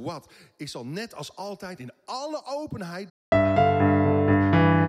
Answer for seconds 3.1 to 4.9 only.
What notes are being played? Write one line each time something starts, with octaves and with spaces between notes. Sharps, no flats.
G2 E5
D3 F5
G2
D3
G2
E3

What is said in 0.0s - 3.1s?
wat? Ik zal net als altijd in alle openheid